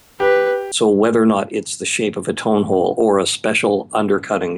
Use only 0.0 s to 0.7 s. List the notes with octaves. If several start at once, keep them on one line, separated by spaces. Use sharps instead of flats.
G4 B4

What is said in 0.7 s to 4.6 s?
So, whether or not it's the shape of a tone hole or a special undercutting